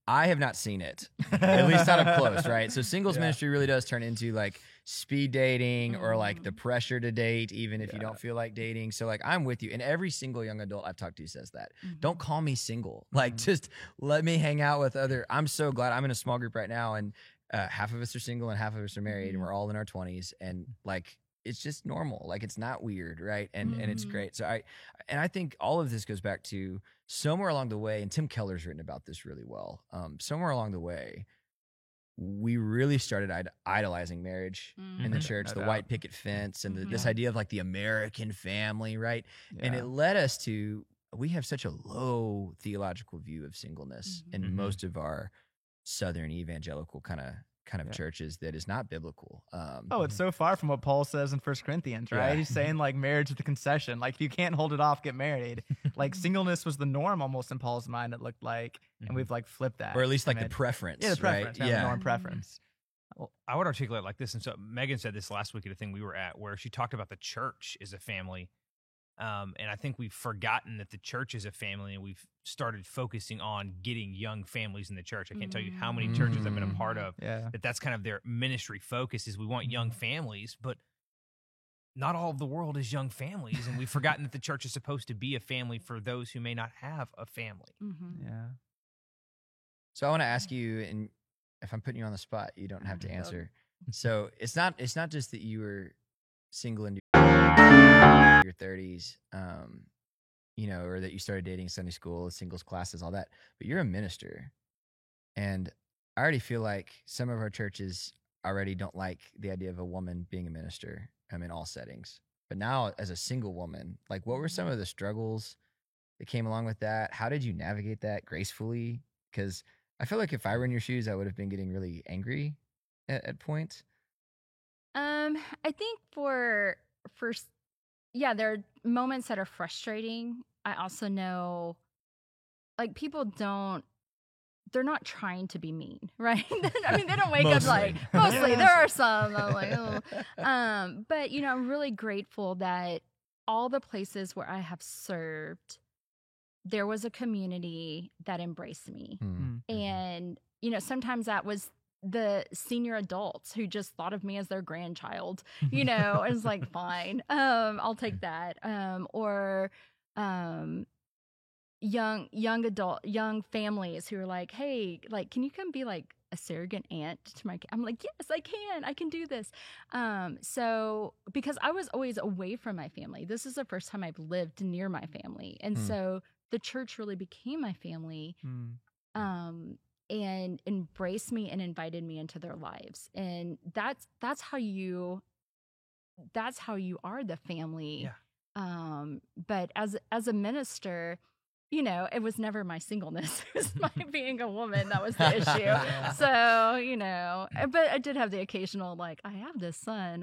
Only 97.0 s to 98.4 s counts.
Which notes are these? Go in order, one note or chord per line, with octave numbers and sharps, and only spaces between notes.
D#2 F3 A#3 C#4
A3 D4 A#5 E6
C#3 D5
D2
G#5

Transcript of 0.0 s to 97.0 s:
I have not seen it. At least not up close, right? So singles Yeah. ministry really does turn into like speed dating or like the Mhm. pressure to date, even if you don't feel like dating. So like I'm with you. And every single young adult I've talked to says that. Mhm. Don't call me single. Like Mhm. just let me hang out with other. I'm so glad I'm in a small group right now, and uh, half of us are single and half of us are married, and Mhm. we're all in our 20s, and like it's just normal. Like it's not weird, right? And and it's Mhm. great. So I and I think all of this goes back to somewhere along the way, and Tim Keller's written about this really well. Um, somewhere along the way, we really started id- idolizing marriage in the Mhm. church, No the doubt. white picket fence, and the, this Mhm. idea of like the American family, right? And it led us to we have such a low theological view of singleness Mhm. in Mhm. most of our southern evangelical kind of kind of Yeah. churches that is not biblical. Um, Oh, it's mm-hmm. so far from what Paul says in First Corinthians, right? Yeah. He's saying like marriage is the concession. Like if you can't hold it off, get married. like singleness was the norm almost in Paul's mind. It looked like, and mm-hmm. we've like flipped that, or at least like the preference. yeah, the preference, right? yeah, Yeah. the norm preference. Mm-hmm. Well, I would articulate it like this, and so Megan said this last week at a thing we were at, where she talked about the church as a family, um, and I think we've forgotten that the church is a family, and we've started focusing on getting young families in the church. I can't tell you how many churches I've been a part of Yeah, that. That's kind of their ministry focus is we want young families, but not all of the world is young families, and we've forgotten that the church is supposed to be a family for those who may not have a family. Mhm. yeah. So I want to ask you, and if I'm putting you on the spot, you don't have to answer. So it's not it's not just that you were single into